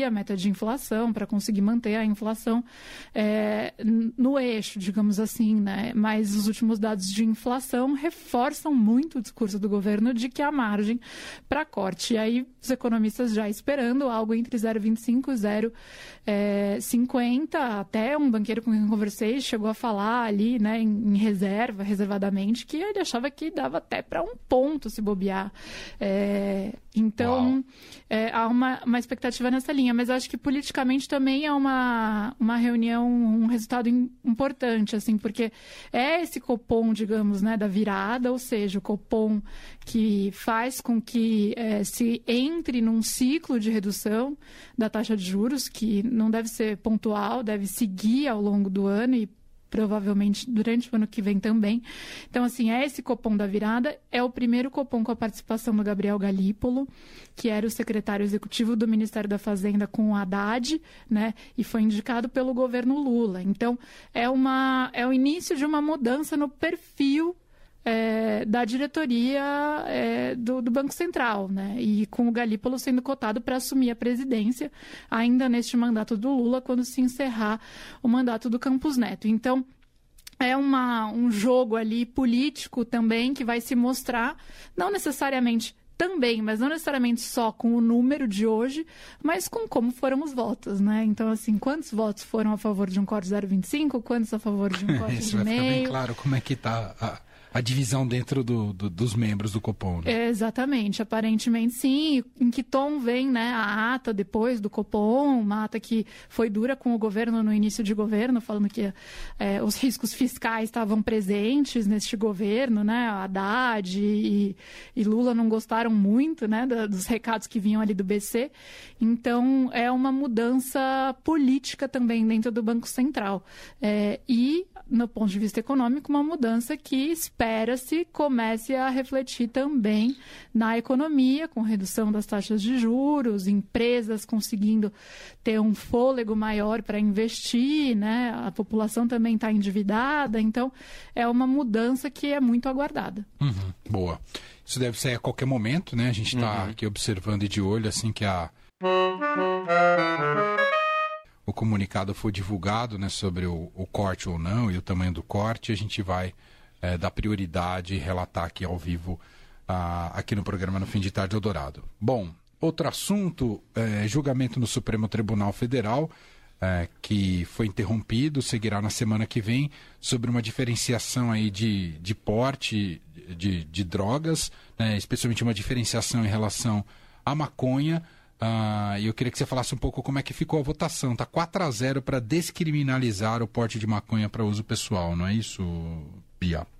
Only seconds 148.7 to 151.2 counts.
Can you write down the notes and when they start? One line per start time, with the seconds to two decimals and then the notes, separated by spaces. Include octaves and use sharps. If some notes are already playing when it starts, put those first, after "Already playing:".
148.83 F#3
149.20 D4
149.36 F#3
149.68 F3
149.97 E3
150.17 D3
150.35 G#3
150.57 C#5
150.72 D#5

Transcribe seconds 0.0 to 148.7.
a meta de inflação, para conseguir manter a inflação é, no eixo, digamos assim, né mas os últimos dados de inflação reforçam muito o discurso do governo de que há margem para corte. E aí os economistas já esperando algo entre 0,25 e 0,50. É, até um banqueiro com quem eu conversei chegou a falar ali, né, em, em reserva, reservadamente, que ele achava que dava até para um ponto se bobear. É, então, é, há uma, uma expectativa nessa linha, mas acho que politicamente também é uma, uma reunião, um resultado importante, assim, porque é esse Copom, digamos, né, da virada, ou seja, o Copom que faz com que é, se entre num ciclo de redução da taxa de juros, que não deve ser pontual, deve seguir ao longo do ano e provavelmente durante o ano que vem também. Então, assim, é esse Copom da virada, é o primeiro Copom com a participação do Gabriel Galípolo, que era o secretário executivo do Ministério da Fazenda com o Haddad, né, e foi indicado pelo governo Lula. Então, é, uma, é o início de uma mudança no perfil é, da diretoria é, do, do, Banco Central, né? E com o Galípolo sendo cotado para assumir a presidência ainda neste mandato do Lula, quando se encerrar o mandato do Campos Neto. Então, é uma, um jogo ali político também que vai se mostrar, não necessariamente também, mas não necessariamente só com o número de hoje, mas com como foram os votos, né? Então, assim, quantos votos foram a favor de um corte 0,25, quantos a favor de um corte Isso de vai meio. Ficar bem claro como é que está a, divisão dentro do, do, dos membros do Copom. Né? É, exatamente, aparentemente sim. Em que tom vem né, a ata depois do Copom, uma ata que foi dura com o governo no início de governo, falando que é, os riscos fiscais estavam presentes neste governo, né? Haddad e, e Lula não gostaram muito né, dos recados que vinham ali do BC. Então, é uma mudança política também dentro do Banco Central. É, e, no ponto de vista econômico, uma mudança que espera espera-se comece a refletir também na economia, com redução das taxas de juros, empresas conseguindo ter um fôlego maior para investir, né? a população também está endividada, então é uma mudança que é muito aguardada. Uhum, boa. Isso deve ser a qualquer momento, né? A gente está uhum. aqui observando e de olho assim que a